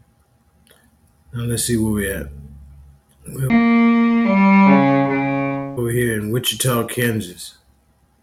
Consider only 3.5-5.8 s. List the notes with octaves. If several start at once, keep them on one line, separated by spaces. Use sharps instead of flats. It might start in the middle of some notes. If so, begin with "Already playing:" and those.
Already playing: A#3
G3
C#3
C#3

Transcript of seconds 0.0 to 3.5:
Now let's see where we're at. We're